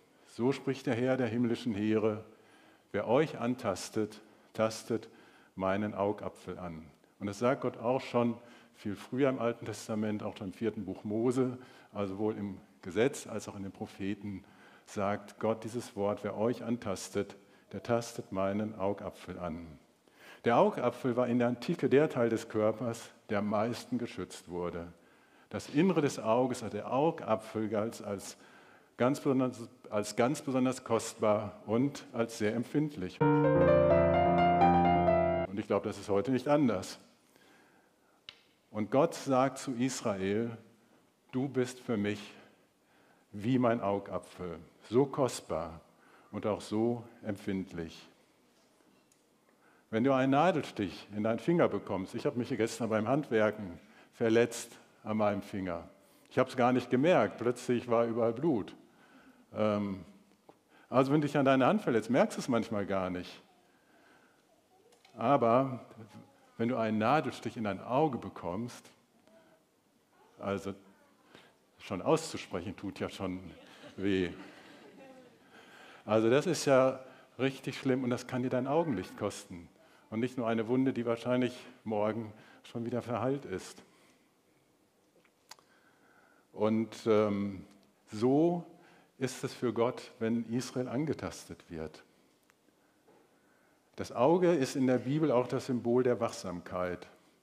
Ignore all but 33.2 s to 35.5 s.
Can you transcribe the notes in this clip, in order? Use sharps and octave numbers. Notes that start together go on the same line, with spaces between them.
D3 A#4
C5
F2
C5
D5
F2 E5
F5
F2
F5
F2 G5
G5
F5
F2
E5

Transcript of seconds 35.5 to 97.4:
Und ich glaube, das ist heute nicht anders. Und Gott sagt zu Israel, du bist für mich wie mein Augapfel, so kostbar und auch so empfindlich. Wenn du einen Nadelstich in deinen Finger bekommst, ich habe mich gestern beim Handwerken verletzt an meinem Finger. Ich habe es gar nicht gemerkt, plötzlich war überall Blut. Ähm, also wenn du dich an deine Hand verletzt, merkst du es manchmal gar nicht. Aber wenn du einen Nadelstich in dein Auge bekommst, also schon auszusprechen tut ja schon weh. Also das ist ja richtig schlimm und das kann dir dein Augenlicht kosten. Und nicht nur eine Wunde, die wahrscheinlich morgen schon wieder verheilt ist. Und ähm, so ist es für Gott, wenn Israel angetastet wird. Das Auge ist in der Bibel auch das Symbol der Wachsamkeit,